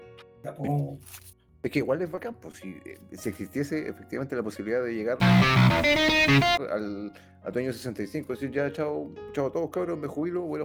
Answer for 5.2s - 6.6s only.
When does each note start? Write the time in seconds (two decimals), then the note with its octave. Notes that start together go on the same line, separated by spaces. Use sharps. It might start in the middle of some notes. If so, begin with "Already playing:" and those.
5.22 B1
5.42 C3
5.56 B1
5.70 E2
5.84 D4
5.96 D#4
6.09 D#4
6.28 C#3
6.42 F4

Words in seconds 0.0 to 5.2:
Tampoco... Es que igual es bacán, pues si, eh, si existiese efectivamente la posibilidad de llegar